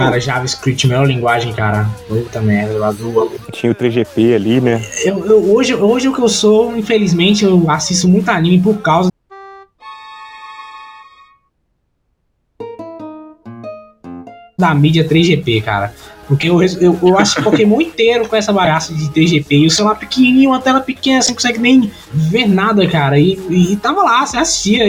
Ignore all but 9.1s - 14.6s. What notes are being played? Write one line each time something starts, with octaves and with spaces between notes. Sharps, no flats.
G4
A5 C#6 D#6 A#6
A#4
E4
D#4
A#2
D#5
F2
F5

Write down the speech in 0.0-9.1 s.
Cara, JavaScript, melhor linguagem, cara. Puta merda, adoro. Tinha o 3GP ali, né? Eu, eu- hoje, hoje o que eu sou, infelizmente, eu assisto muito anime por causa